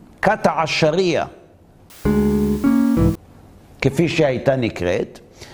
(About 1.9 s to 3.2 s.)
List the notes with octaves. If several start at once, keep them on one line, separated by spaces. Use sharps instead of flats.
D2 G#3
A#3 C#4
C2 G#2 E3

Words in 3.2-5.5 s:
כפי שהייתה נקראת,